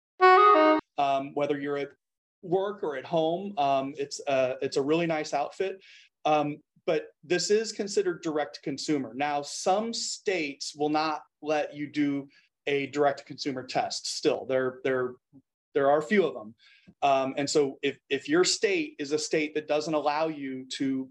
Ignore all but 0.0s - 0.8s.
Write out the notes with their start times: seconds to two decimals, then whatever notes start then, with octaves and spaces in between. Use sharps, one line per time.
0.22 F#4
0.37 G#4
0.55 D#4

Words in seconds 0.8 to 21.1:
um, whether you're at work or at home. Um, it's, a, it's a really nice outfit. Um, but this is considered direct to consumer. Now, some states will not let you do a direct to consumer test still. There, there, there are a few of them. Um, and so if, if your state is a state that doesn't allow you to